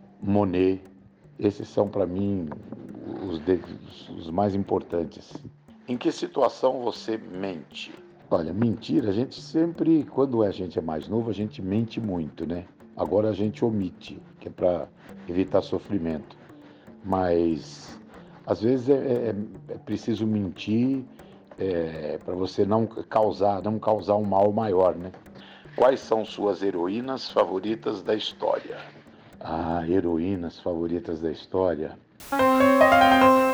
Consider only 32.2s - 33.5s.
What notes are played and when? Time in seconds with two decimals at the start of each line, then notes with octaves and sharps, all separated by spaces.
32.32 C#4
32.39 C4 C5
32.60 C#5
32.81 D#5
32.92 F5
33.01 G5
33.12 G5
33.21 C5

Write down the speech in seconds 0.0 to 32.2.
Monet. Esses são para mim os, os mais importantes. Em que situação você mente? Olha, mentira, a gente sempre, quando a gente é mais novo, a gente mente muito, né? Agora a gente omite, que é para evitar sofrimento. Mas às vezes é, é, é preciso mentir é, para você não causar, não causar um mal maior, né? Quais são suas heroínas favoritas da história? Ah, heroínas favoritas da história.